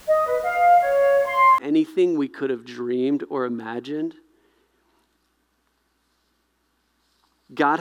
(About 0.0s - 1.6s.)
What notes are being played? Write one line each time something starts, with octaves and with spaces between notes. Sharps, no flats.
D#5
B4
F5
C#5
C6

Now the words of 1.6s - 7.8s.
anything we could have dreamed or imagined. God